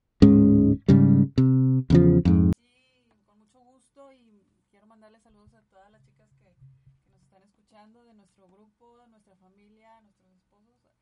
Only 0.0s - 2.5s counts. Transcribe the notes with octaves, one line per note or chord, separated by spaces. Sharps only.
D1 G#2 G#3 C#4
G#2 C#3 G3
C3
E2 C#3 F3
F2 G#2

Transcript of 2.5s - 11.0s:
aquí con mucho gusto y quiero mandarle saludos a todas las chicas que, que están escuchando, de nuestro grupo, de nuestra familia, nuestros esposos.